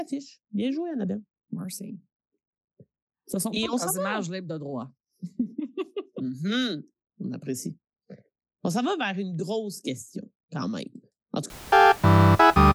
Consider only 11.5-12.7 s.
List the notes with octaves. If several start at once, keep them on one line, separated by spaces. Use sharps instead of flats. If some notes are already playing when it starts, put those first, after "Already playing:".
G4 A4 F5 G5 G#5
G2 E3
E4 G#4 E5 F#5 G#5 B5
D2 G3 D#6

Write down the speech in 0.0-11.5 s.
affiche. Bien joué, Annabelle. Merci. Ce sont Et on des s'en va. images libres de droit. Mhm. On apprécie. On s'en va vers une grosse question, quand même. En tout